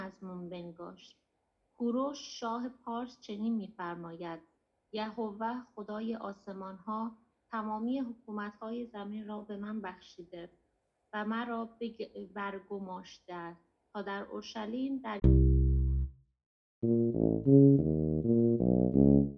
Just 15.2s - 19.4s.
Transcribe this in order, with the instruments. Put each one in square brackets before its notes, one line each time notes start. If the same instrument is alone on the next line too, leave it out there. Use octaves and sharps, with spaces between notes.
[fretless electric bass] C2
[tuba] A#2
A1
C#3
D#2
A#2
B1
C#2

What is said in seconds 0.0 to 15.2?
مضمون بنگاشت. کوروش شاه پارس چنین می‌فرماید یهوه خدای آسمان ها تمامی حکومت های زمین را به من بخشیده و مرا برگماشته است تا در اورشلیم در